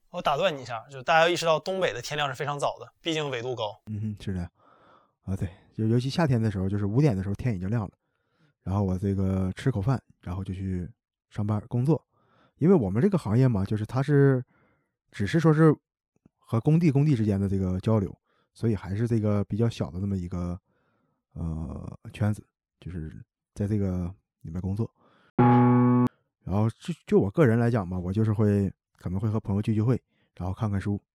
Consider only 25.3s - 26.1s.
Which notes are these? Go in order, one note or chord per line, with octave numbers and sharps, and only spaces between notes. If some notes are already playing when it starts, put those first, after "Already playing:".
B2 G#5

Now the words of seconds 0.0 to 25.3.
我打断你一下，就是大家要意识到东北的天亮是非常早的，毕竟纬度高。嗯哼，是的，啊对，就尤其夏天的时候，就是五点的时候天已经亮了，然后我这个吃口饭，然后就去上班工作，因为我们这个行业嘛，就是它是只是说是和工地工地之间的这个交流，所以还是这个比较小的这么一个呃圈子，就是在这个里面工作。